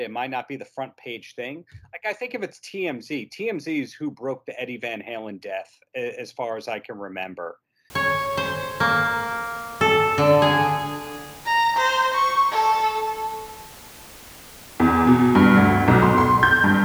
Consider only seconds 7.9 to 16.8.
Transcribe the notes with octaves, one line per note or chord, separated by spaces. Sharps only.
C#5
C5
A#3
A4
D3
G#4
A#5
C5
C#6
A4
E2
B2
G2
D2
B1
C6
C6
G6
G2